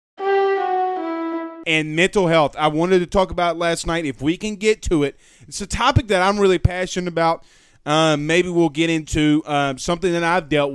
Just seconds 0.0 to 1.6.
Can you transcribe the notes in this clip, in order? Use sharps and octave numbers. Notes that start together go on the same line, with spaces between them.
G4
F#4
E4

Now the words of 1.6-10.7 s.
And mental health. I wanted to talk about last night. If we can get to it, it's a topic that I'm really passionate about. Um, maybe we'll get into um, something that I've dealt